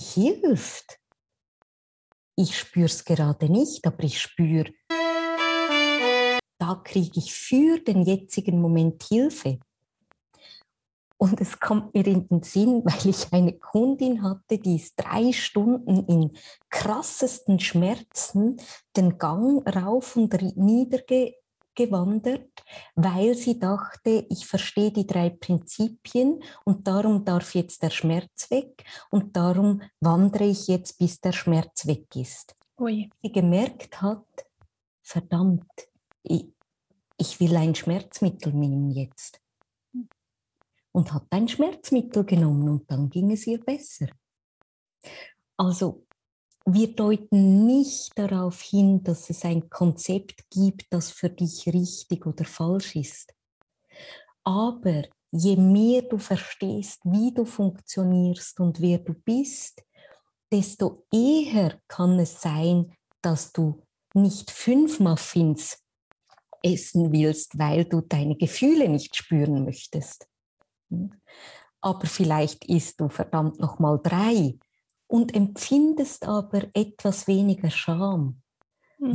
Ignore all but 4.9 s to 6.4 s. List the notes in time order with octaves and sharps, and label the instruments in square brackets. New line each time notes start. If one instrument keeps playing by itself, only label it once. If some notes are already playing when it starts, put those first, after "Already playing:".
Already playing: [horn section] E4 [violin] E5
[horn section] E4 [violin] D5
[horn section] D4 [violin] D5
[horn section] B3 [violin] B4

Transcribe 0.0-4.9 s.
hilft. Ich spüre es gerade nicht, aber ich spüre,